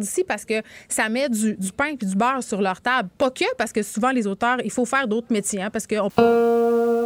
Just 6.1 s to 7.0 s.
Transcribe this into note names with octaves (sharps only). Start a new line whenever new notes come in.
A#3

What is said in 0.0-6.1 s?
d'ici, parce que ça met du, pain puis du beurre sur leur table. Pas que, parce que souvent, les auteurs, il faut faire d'autres métiers, hein, parce qu'on